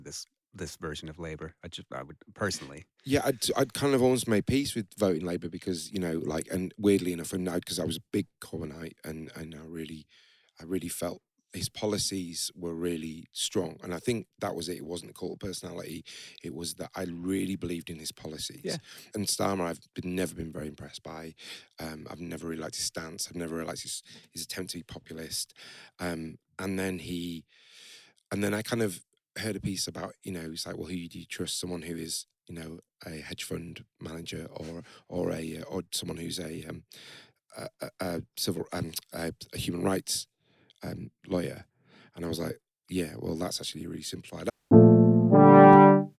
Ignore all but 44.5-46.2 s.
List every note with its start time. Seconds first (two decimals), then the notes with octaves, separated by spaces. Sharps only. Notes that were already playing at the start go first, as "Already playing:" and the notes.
44.71 A#2 F3 A3
45.32 D3 G3